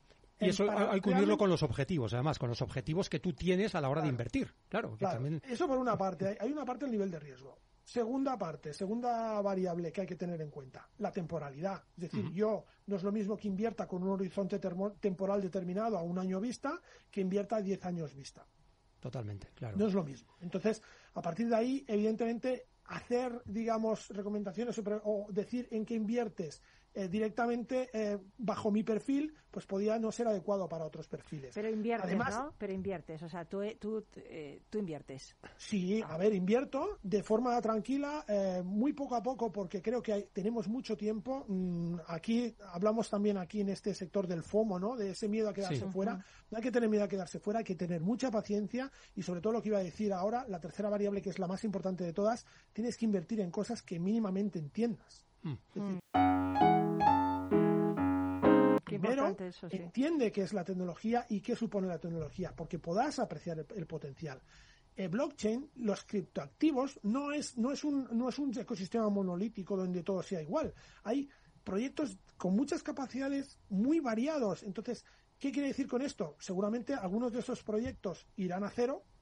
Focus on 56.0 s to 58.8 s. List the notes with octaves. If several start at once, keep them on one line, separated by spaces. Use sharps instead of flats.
F#2 F#5
G#5
E3 G#3 F#5
G#5
F#2 A5
E3 G#3
F#2
C#3 G#3 C4 D#4